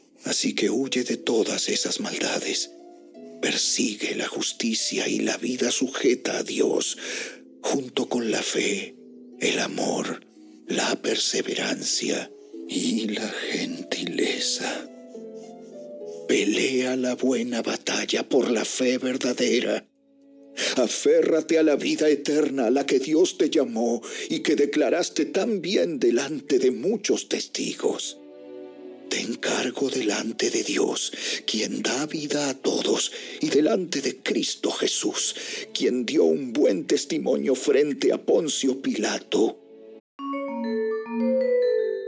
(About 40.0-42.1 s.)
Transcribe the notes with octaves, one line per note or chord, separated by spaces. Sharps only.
C#4
C#5
A#3
A4
D6
A#3
C5
B4
A4
G4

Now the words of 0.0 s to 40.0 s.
así que huye de todas esas maldades persigue la justicia y la vida sujeta a Dios, junto con la fe, el amor, la perseverancia y la gentileza. Pelea la buena batalla por la fe verdadera. Aférrate a la vida eterna a la que Dios te llamó y que declaraste tan bien delante de muchos testigos te encargo delante de Dios, quien da vida a todos, y delante de Cristo Jesús, quien dio un buen testimonio frente a Poncio Pilato,